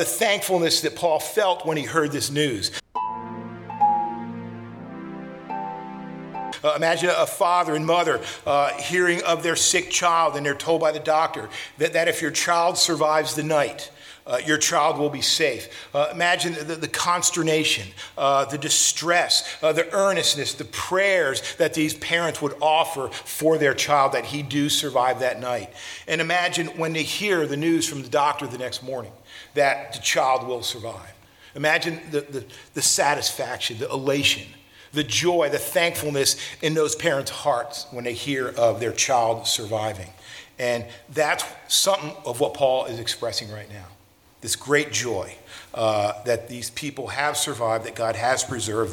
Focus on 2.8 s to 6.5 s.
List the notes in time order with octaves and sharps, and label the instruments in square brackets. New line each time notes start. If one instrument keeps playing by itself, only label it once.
[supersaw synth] A2 F3 A#3 [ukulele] A5 B5
[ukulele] A5
G#5 A#5
[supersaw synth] E3 G3 C4
[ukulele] G5 A5
G5 A5